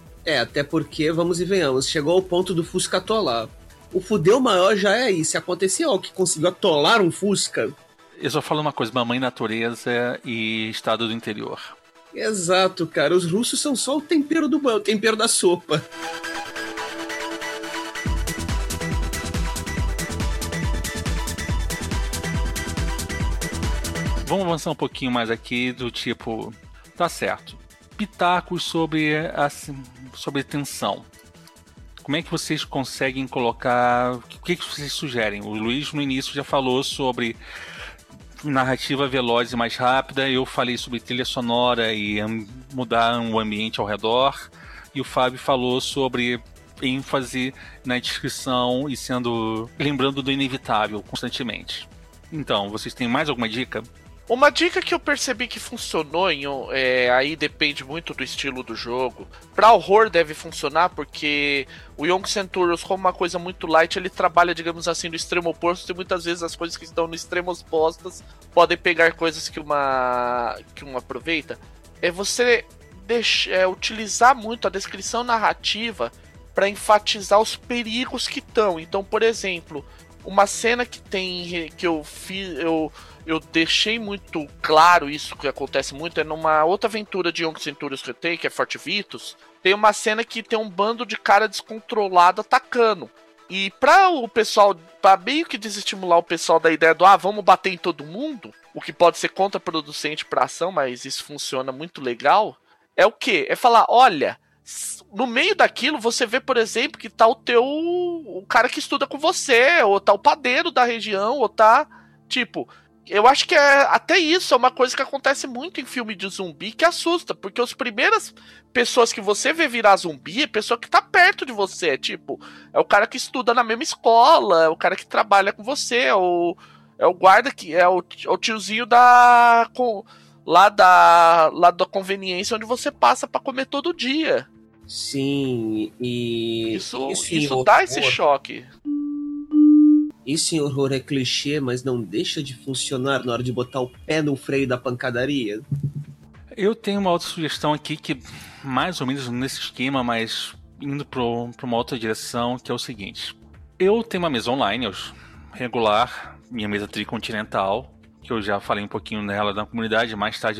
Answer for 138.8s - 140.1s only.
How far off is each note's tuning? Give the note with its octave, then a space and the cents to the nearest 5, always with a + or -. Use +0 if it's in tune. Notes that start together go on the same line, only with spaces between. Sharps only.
D4 -15
D4 +35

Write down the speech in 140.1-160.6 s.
Isso em horror é clichê, mas não deixa de funcionar na hora de botar o pé no freio da pancadaria. Eu tenho uma outra sugestão aqui que, mais ou menos nesse esquema, mas indo para uma outra direção, que é o seguinte. Eu tenho uma mesa online, regular, minha mesa tricontinental, que eu já falei um pouquinho nela na comunidade, mais tarde